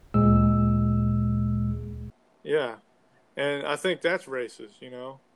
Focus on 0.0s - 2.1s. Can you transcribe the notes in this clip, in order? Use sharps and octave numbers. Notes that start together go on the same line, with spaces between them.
D2 A#2 G#3 E6